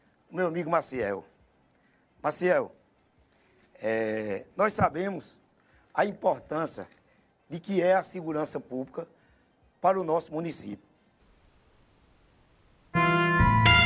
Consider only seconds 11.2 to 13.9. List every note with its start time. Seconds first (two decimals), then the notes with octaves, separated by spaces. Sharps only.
12.95 E3 F3 G3 F4
13.40 A2 B5
13.66 E2 G3 F5